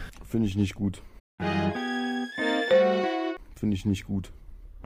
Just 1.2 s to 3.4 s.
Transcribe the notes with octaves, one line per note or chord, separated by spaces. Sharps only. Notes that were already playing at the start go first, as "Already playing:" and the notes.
F#2 E3 G3 F4 G#4 D#5
B3 G4 G#6
A#3 C4 D#4 A6
G3 A3 F#4 C5
E4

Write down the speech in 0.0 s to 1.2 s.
Finde ich nicht gut.